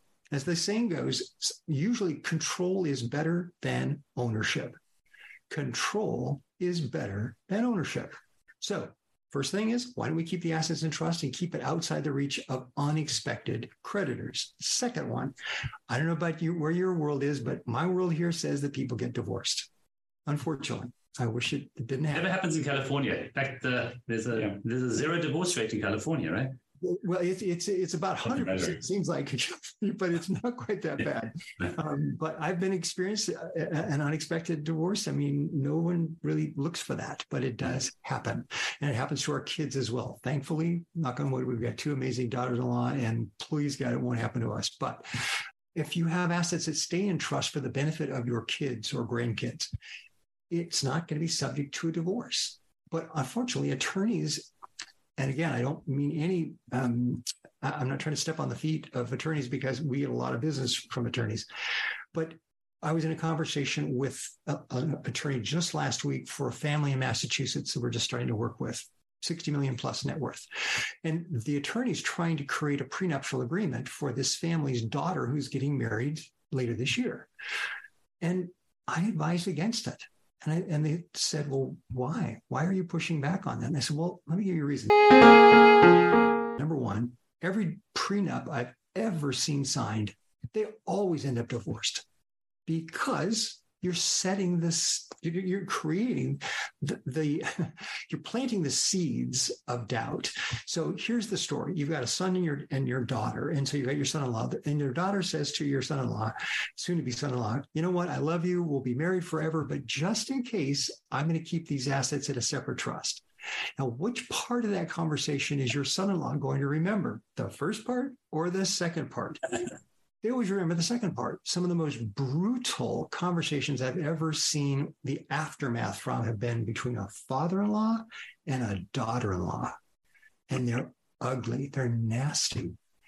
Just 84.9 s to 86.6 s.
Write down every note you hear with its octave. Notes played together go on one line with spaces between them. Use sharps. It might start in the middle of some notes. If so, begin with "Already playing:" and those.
Already playing: G#4
C4
A#3
A#3
F3
A#3